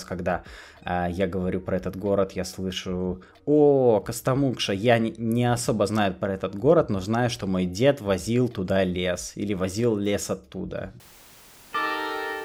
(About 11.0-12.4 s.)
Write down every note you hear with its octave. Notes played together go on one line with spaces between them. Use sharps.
D#4 G4 A4 A#4 D6